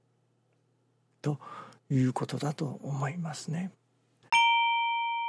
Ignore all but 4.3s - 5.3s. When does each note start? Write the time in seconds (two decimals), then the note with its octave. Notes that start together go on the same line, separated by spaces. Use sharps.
4.32 A#5 D7 G7